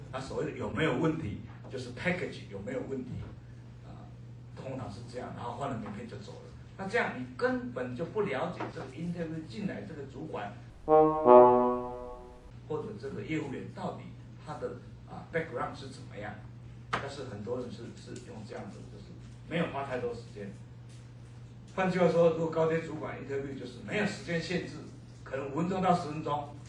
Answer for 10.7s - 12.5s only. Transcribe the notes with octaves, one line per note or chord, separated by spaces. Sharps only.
D#3
B2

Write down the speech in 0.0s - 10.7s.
那所谓的有没有问题，就是 package 有没有问题，啊，通常是这样，然后换了名片就走了。那这样你根本就不了解这个 interview 进来这个主管